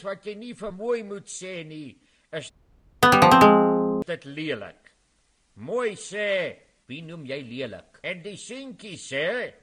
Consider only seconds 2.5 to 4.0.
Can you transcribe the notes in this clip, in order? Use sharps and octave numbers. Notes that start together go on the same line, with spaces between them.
B3
G3
F3
C4
G#3